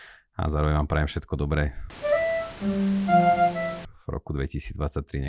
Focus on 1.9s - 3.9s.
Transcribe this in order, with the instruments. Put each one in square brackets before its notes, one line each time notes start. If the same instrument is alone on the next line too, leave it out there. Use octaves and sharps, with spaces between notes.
[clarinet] D5
E5
[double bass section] G3
[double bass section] F3 [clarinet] F5
[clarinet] F5
F5
E5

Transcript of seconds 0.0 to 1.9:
a zároveň vám prajem všetko dobré